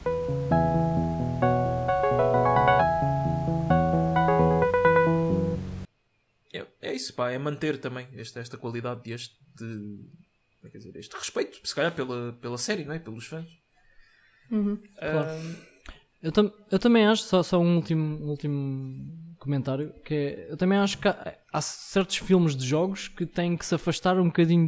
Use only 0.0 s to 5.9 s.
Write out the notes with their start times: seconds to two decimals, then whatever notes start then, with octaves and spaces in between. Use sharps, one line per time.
0.06 E2 B4
0.28 C#3
0.51 E2 E5 G#5
0.74 E3
0.97 E2
1.20 B2
1.42 B2 C#5 F#5
1.65 E2
1.88 C#2 C#5 F#5
2.03 G#4 C#5
2.11 B2
2.19 B4 E5
2.34 B2 F#5 B5
2.45 G#5 C#6
2.56 C#2 F#5 B5
2.68 C#5 F#5
2.79 E2 E5 G#5
3.02 C#3
3.25 E2
3.48 E3
3.70 E2 C#5 F#5
3.93 E3
4.16 E3 F#5 B5
4.28 G#4 C#5
4.39 E2 B4
4.50 G#4
4.62 F#2 B4
4.74 B4
4.85 E3 B4
4.96 B4
5.07 E3
5.30 F#2
5.53 C#2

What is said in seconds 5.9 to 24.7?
é, é isso, pá, é manter também esta, esta qualidade este, de, é dizer, este respeito, se calhar, pela, pela série, não é? pelos fãs. Uhum, claro. eu, tam eu também acho, só, só um último, último comentário, que é, eu também acho que há, há, certos filmes de jogos que têm que se afastar um bocadinho